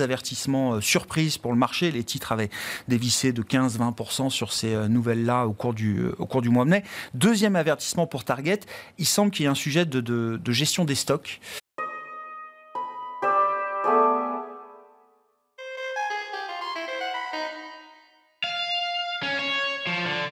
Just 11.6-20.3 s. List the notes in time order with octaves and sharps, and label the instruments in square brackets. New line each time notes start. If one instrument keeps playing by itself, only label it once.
[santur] D#5
B5
G4 D5 E6
A3 B3 G#4 D5
[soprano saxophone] C5
C5
G#5
G#4
G4
F4
C6
E4
C5
F#5
B5
D#4
[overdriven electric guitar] F5
C#4
C#5
F3
D3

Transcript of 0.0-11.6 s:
avertissements surprises pour le marché. Les titres avaient dévissé de 15-20% sur ces nouvelles-là au cours du au cours du mois de mai. Deuxième avertissement pour Target, il semble qu'il y ait un sujet de, de, de gestion des stocks.